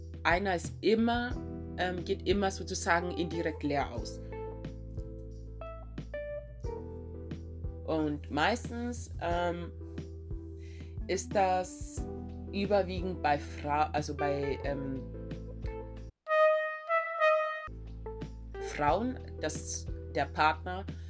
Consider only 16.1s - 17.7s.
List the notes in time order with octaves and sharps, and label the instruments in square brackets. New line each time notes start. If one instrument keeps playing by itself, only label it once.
[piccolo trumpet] D#5
E5
D#5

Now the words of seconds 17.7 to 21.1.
Frauen, dass der Partner